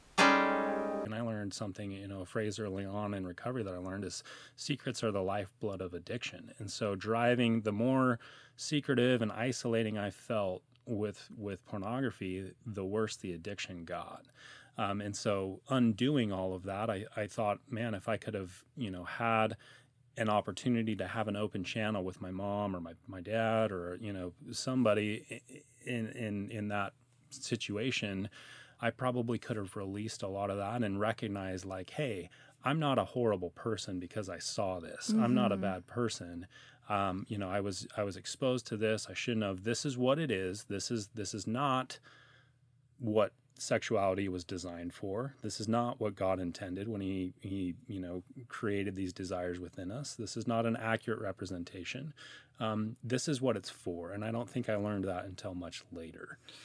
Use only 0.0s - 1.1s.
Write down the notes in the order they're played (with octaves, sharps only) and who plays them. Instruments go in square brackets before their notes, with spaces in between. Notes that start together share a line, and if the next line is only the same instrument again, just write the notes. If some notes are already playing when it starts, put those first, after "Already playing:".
[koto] G3 G#3 C#4 D#4 G#4 A4